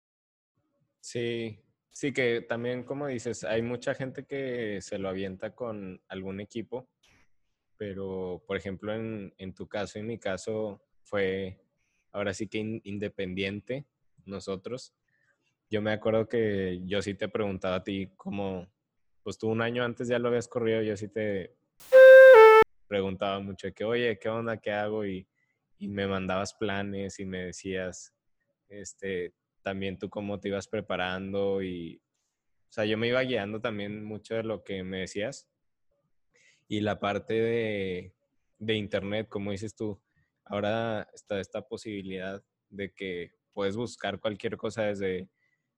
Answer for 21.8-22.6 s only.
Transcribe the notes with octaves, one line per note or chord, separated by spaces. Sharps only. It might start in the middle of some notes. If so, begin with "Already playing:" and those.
C5
A4